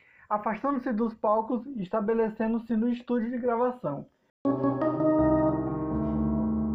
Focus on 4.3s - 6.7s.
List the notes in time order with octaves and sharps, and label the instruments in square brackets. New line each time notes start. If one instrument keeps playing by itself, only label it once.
[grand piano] C3 [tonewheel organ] C#4
[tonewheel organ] C#4
[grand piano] C3
[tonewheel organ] D#4
[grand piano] D#3
[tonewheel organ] D#4
[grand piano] C2
D#3
D#3
D2
D2
D2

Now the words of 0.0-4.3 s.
afastando-se dos palcos e estabelecendo-se no estúdio de gravação.